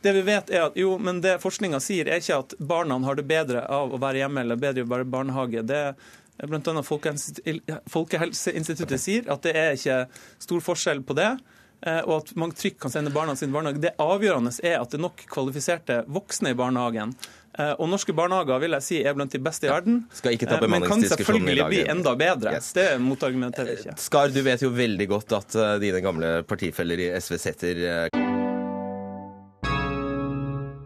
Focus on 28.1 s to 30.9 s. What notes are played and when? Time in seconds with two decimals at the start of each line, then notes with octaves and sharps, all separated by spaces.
28.13 G2 B3 D4
29.63 B1 C#3 C#5 D#6 E6 G#6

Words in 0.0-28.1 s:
Det vi vet er at jo, men det forskninga sier, er ikke at barna har det bedre av å være hjemme eller bedre å være barnehage. Det Bl.a. Folkehelseinstituttet sier at det er ikke stor forskjell på det eh, og at man trygt kan sende barna sine i barnehage. Det avgjørende er at det er nok kvalifiserte voksne i barnehagen. Eh, og norske barnehager vil jeg si er blant de beste i verden. Eh, Men kan selvfølgelig bli enda bedre. Yes. Det motargumenterer jeg ikke. Skar, du vet jo veldig godt at eh, dine gamle partifeller i SV setter eh,